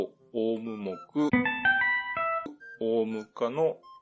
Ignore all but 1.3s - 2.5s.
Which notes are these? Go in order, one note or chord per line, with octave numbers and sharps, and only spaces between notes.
B3
A5
G5
B5
E5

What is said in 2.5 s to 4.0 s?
オウム科の、